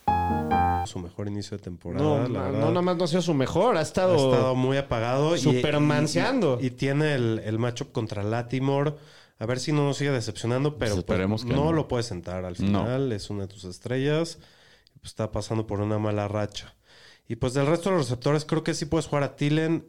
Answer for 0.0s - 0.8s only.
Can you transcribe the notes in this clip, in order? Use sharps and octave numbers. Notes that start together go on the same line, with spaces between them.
F2 G#5
D#3 A#3
F2 G5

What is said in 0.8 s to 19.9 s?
su mejor inicio de temporada. No, la no, verdad. no, nada más no ha sido su mejor, ha Ha estado. muy apagado. y- Supermanceando. Y, y tiene el, el matchup contra Latimore. A ver si no nos sigue decepcionando, pero Pues pues, esperemos que no, no. lo puedes sentar al final. Es una de tus estrellas. y, pues, está pasando por una mala racha. Y pues del resto de los receptores, creo que sí puedes jugar a Tillen.